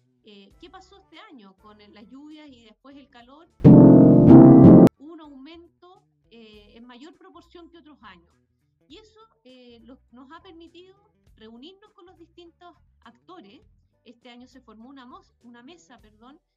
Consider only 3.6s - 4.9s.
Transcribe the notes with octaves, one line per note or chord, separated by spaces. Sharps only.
C3 D#3 F3 G#3 A3 D4
C#3 A#3 C4 E4 G4
F3 F#3 A3 D#4 G4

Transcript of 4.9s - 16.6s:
Hubo un aumento eh, en mayor proporción que otros años. Y eso eh, nos ha permitido reunirnos con los distintos actores. Este año se formó una, una mesa perdón,